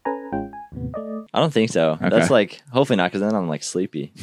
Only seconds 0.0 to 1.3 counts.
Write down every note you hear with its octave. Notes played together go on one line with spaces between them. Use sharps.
C#4 A4 B4 G#5 A#5
A1 G#3 C#4 F4 G5
G#5
D#2 A2 C3 B3
A3 D5 D#5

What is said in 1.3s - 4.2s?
I don't think so. Okay. That's like hopefully not because then I'm like sleepy.